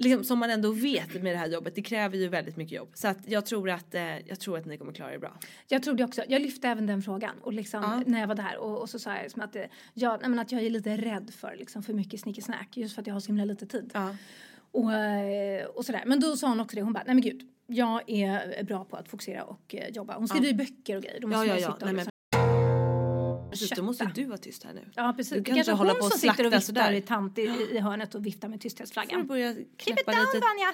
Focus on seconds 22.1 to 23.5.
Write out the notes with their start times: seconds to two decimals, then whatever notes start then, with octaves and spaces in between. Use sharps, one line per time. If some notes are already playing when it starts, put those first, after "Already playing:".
22.33 F2 B2 A#4